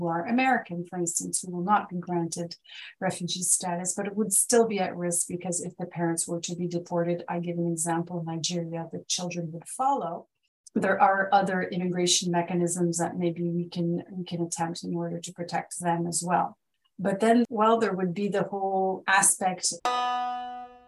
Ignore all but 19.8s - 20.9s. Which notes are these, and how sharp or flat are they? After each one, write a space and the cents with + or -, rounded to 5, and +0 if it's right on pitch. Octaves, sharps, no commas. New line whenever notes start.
B3 +0